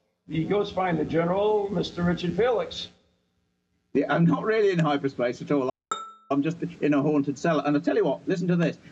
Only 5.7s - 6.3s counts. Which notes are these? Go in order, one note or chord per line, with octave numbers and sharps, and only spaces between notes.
E6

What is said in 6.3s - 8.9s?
I'm just in a haunted cellar. And I tell you what, listen to this.